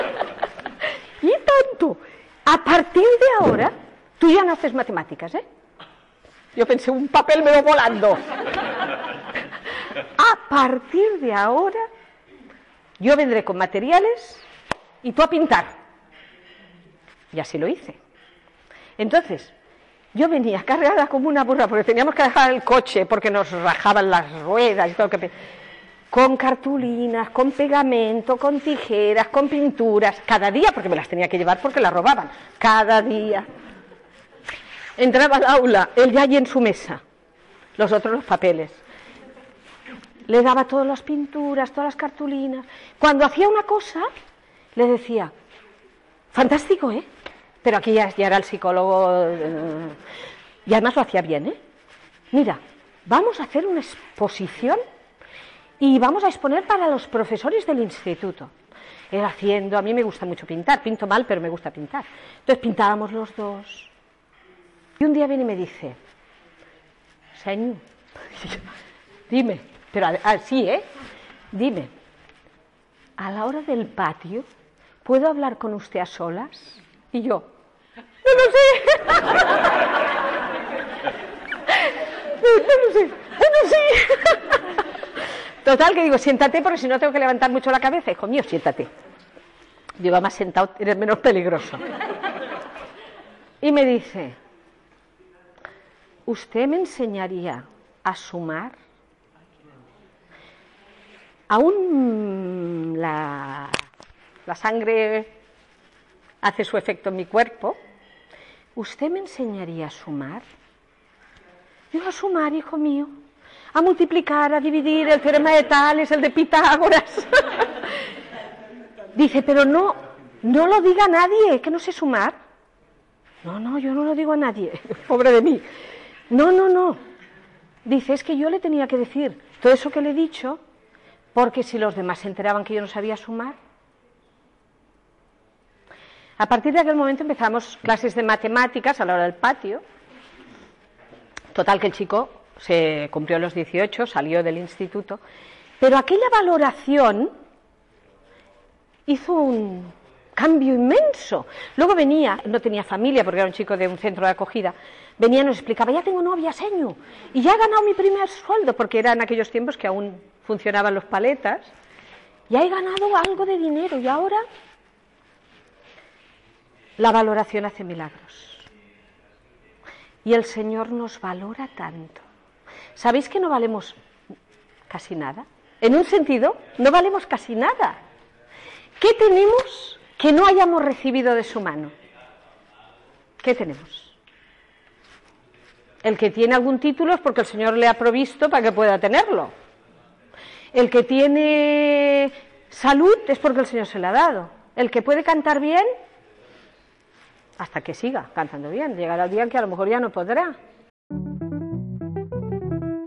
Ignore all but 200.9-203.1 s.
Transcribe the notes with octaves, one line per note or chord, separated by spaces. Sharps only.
D2 D3 F#3 D4
D4
G2 E3 E4
D4
E4
C2 B2 F#3
G2 E3 E4
G4
E2 B2 F#3 B4
A4
G4
E2 C3 E3 F#4
E4
E4